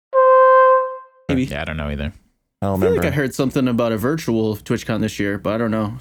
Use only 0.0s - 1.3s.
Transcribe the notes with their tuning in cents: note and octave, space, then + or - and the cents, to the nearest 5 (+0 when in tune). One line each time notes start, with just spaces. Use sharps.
C5 -10